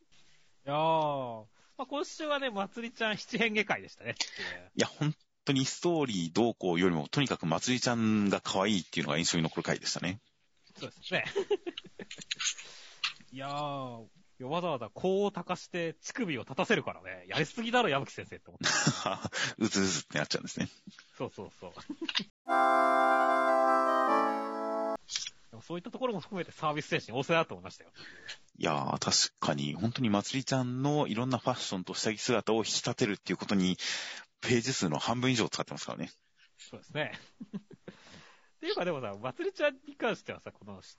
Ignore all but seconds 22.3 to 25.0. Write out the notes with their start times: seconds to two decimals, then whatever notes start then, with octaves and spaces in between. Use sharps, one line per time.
22.48 C4 E4 G4 F5
23.10 G5
23.19 F#5
23.27 F5
23.47 E5
23.67 E5
23.86 D#5
24.06 A3 C#4 E4 D5
24.26 C#5